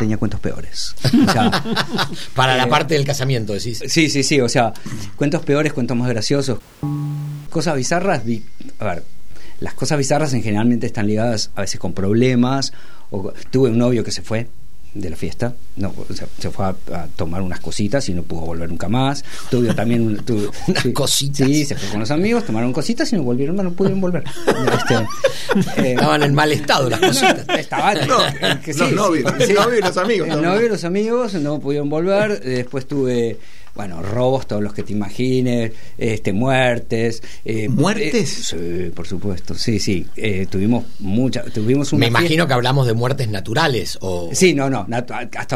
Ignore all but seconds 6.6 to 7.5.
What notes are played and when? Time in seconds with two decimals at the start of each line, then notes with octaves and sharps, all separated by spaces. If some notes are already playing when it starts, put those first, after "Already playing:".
6.83 D3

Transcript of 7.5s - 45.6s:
cosas bizarras. a ver, las cosas bizarras en generalmente están ligadas a veces con problemas. O, tuve un novio que se fue de la fiesta. No, se fue a, tomar unas cositas y no pudo volver nunca más. Tuve también unas cositas. Sí, se fue con los amigos, tomaron cositas y no volvieron, no pudieron volver. Este, eh, Estaban en mal estado las cositas. estaban, los novios, el novio y los amigos. El novio y los amigos no pudieron volver. Después tuve bueno, robos todos los que te imagines, este, muertes. Eh, ¿Muertes? Eh, sí, por supuesto, sí, sí. Eh, tuvimos muchas, tuvimos Me imagino que hablamos de muertes naturales o... Sí, no, no, hasta